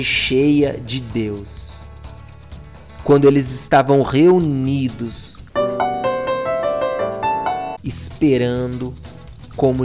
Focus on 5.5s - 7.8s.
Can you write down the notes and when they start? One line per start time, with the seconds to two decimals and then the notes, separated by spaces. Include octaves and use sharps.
5.55 B2 D5
5.59 G3
5.80 F#5
6.04 C5
6.27 C5
6.45 E5
6.63 D5
6.81 C5
6.99 A2 G3 D5
7.23 A5
7.46 F#5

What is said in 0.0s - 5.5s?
cheia de Deus. Quando eles estavam reunidos